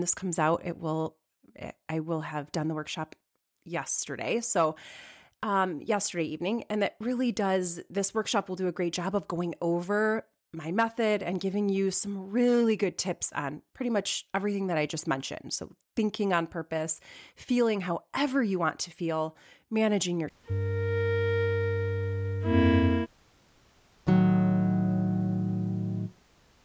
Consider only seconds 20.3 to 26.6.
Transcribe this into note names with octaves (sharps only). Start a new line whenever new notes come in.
G2 A#4
F2 A#3 E4
A2 D#3 F#3